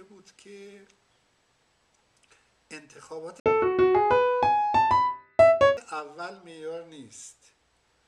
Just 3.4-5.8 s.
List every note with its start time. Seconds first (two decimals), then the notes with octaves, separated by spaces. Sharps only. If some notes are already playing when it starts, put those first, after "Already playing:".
3.46 A4
3.62 F#4
3.79 F#4
3.95 G#4
4.11 B4
4.43 G#5
4.74 A5
4.91 B5
5.39 E5
5.61 C#5